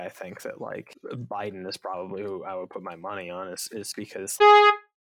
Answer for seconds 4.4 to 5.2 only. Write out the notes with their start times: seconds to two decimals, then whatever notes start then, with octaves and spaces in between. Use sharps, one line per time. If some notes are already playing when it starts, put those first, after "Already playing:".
Already playing: G#4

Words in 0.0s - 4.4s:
I think that like Biden is probably who I would put my money on is, is because